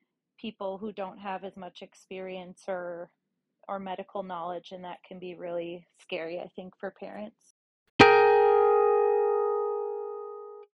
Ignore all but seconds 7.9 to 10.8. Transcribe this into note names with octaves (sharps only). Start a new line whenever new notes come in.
G#4 A#4 G5